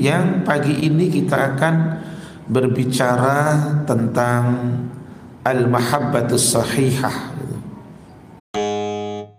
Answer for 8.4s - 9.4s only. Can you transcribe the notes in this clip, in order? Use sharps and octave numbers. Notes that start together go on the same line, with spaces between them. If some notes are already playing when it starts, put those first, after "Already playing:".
G#2